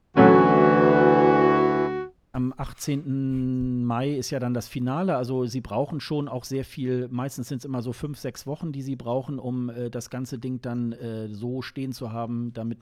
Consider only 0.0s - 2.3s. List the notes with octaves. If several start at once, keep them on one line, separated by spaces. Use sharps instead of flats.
D2 E3 F#3 A3 C#4 F#4